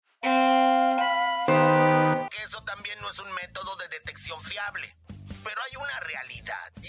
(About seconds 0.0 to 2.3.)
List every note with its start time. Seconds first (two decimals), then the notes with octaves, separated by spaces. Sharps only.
0.23 C4 F5
1.00 B5
1.48 D#3 B3 G4 C5